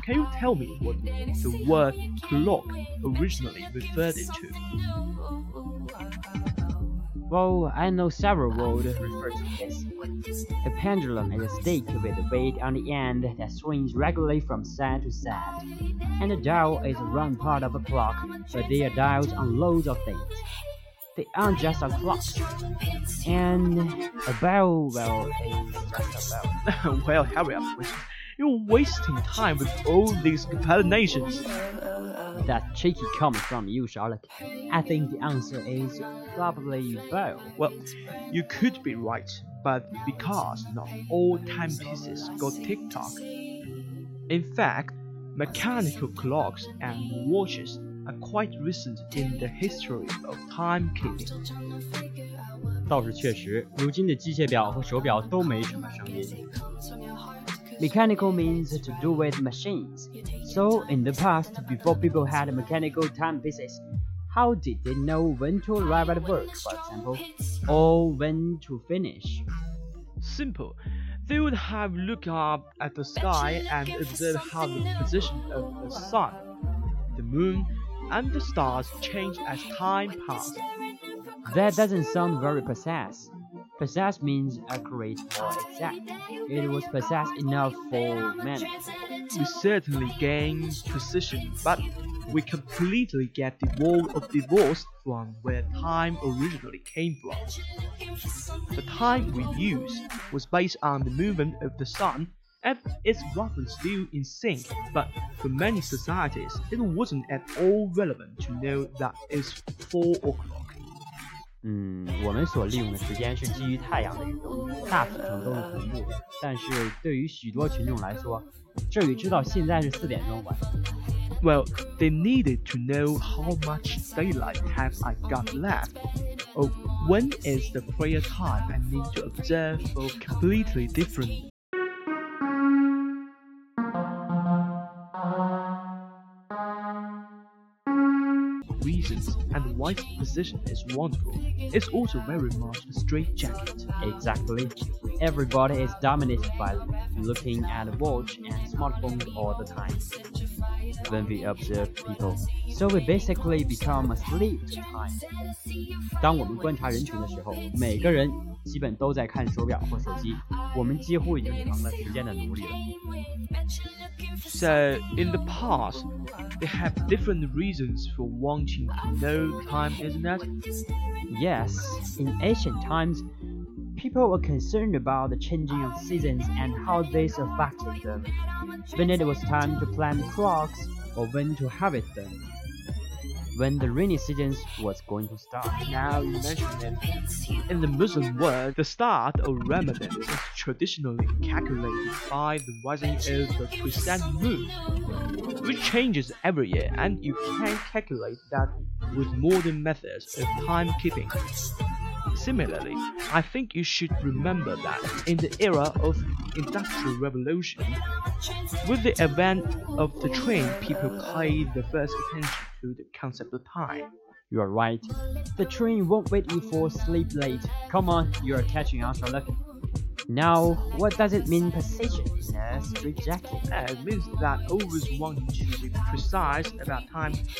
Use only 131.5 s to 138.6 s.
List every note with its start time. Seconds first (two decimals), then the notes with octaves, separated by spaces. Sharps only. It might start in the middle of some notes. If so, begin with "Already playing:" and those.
131.73 F#4
132.07 D#4
132.41 C#4
133.78 A#3
133.94 F3
134.29 F3
134.46 F3
135.14 F#3
135.22 F3
135.30 F#3
136.50 G#3
137.87 C#4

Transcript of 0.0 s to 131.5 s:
Can you tell me what the word clock originally referred to? Well, I know several words refer to this. A pendulum is a stick with a weight on the end that swings regularly from side to side. And a dial is a round part of a clock, but they are dials on loads of things. They aren't just a clock. And a bell, well, is just a bell. well, hurry up, You're wasting time with all these explanations. That cheeky comment from you, Charlotte. I think the answer is probably bell. Well, you could be right, but because not all timepieces go tick tock. In fact, mechanical clocks and watches are quite recent in the history of timekeeping. 倒是确实，如今的机械表和手表都没什么声音。Mechanical means to do with machines. So in the past, before people had mechanical timepieces, how did they know when to arrive at work, for example, or when to finish? Simple. They would have looked up at the sky and observed how the position of the sun, the moon, and the stars changed as time passed. That doesn't sound very precise. Precise means accurate or exact. It was precise enough for many. We certainly gain precision, but we completely get divorced of divorce from where time originally came from. The time we use was based on the movement of the sun and it's roughly still in sync, but for many societies, it wasn't at all relevant to know that it's 4 o'clock. 嗯，我们所利用的时间是基于太阳的运动，大体上都是同步的。但是对于许多群众来说，这与知道现在是四点钟晚。Well, they needed to know how much daylight have I got left, or when is the prayer time I need to observe for completely different